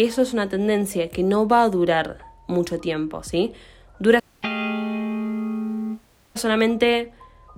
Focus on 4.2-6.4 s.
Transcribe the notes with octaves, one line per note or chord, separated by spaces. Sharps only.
A3 G4 G#4 D#5 F5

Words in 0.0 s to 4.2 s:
eso es una tendencia que no va a durar mucho tiempo, ¿sí? Dura